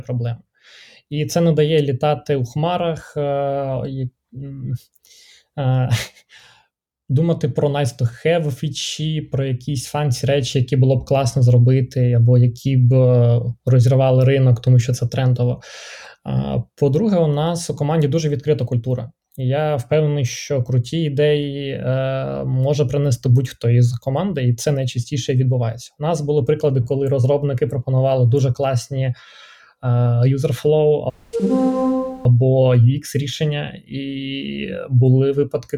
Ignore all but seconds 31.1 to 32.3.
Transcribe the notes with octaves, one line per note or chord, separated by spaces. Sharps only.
A#4
G3
C4